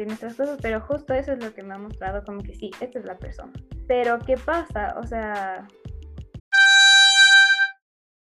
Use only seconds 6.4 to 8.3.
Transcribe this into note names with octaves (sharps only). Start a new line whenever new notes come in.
G5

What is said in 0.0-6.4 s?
nuestras cosas, pero justo eso es lo que me ha mostrado como que sí, esta es la persona. Pero ¿qué pasa? O sea,